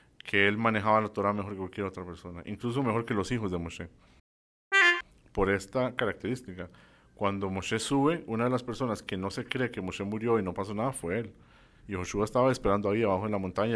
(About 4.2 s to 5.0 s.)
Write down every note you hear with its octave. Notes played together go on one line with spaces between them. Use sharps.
G4
F4